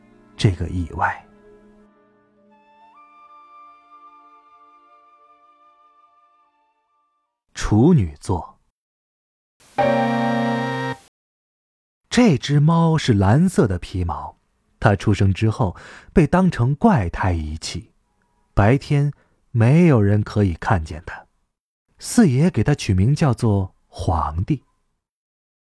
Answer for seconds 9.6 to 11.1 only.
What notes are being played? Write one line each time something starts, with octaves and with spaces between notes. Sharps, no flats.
C3 A#3 A#4 C#5 D5 G5